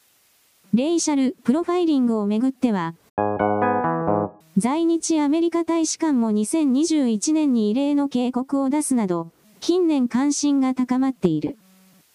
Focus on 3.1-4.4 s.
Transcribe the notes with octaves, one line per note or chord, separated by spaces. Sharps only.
G#2 G#5
G#2 F#5
B3 G#5
E3
G#2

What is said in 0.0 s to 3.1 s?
レイシャル、プロファイリングをめぐっては、